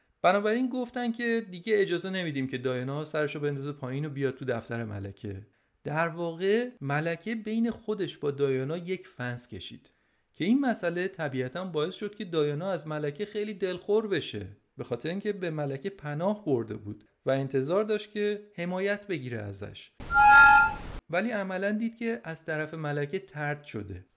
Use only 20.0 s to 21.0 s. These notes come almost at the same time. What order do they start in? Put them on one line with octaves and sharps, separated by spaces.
F6 G#5 A5